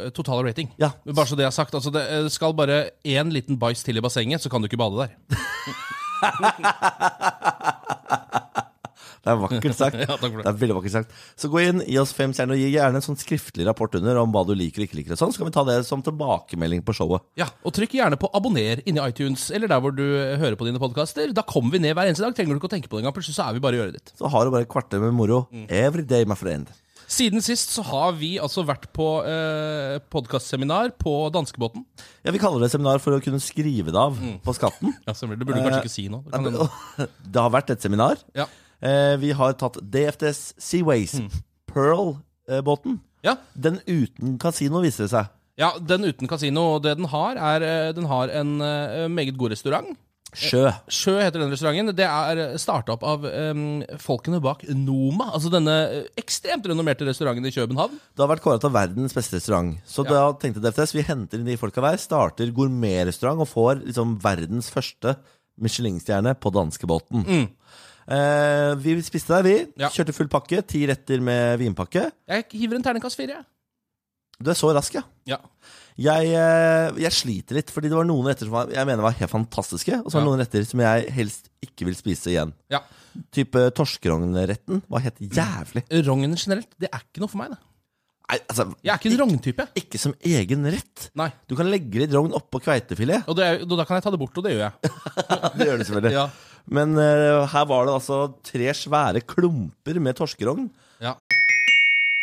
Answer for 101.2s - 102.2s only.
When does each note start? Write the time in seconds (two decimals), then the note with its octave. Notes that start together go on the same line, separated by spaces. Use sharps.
101.31 A#6 C#7
101.49 C7 D#7
101.68 C#7 F7